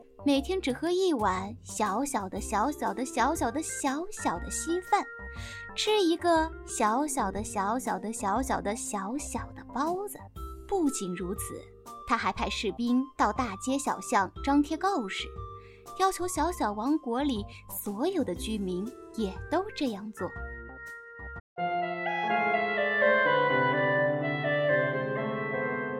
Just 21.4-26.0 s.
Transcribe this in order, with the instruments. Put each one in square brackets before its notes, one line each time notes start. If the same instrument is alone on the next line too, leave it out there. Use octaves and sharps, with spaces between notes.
[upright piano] F3 [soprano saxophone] F5
[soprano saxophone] E5
G#5
[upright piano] A3
[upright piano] G#3 [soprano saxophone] F5
[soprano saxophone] E5
D5
[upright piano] A3 [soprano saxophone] C5
[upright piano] D3 [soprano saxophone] B4
[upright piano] C3 [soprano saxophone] B4
[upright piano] D3 [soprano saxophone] D5
[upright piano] D3
[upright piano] D3 [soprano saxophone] E5
[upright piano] D3 [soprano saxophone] D5
[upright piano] C3 [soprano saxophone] C5
[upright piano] G#3 [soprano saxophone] C5
[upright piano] A3 [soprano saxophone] E5
[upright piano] B3 [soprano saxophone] C5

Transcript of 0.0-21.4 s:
每天只喝一碗小小的、小小的、小小的、小小的稀饭，吃一个小小的、小小的、小小的、小小的包子。不仅如此，他还派士兵到大街小巷张贴告示，要求小小王国里所有的居民也都这样做。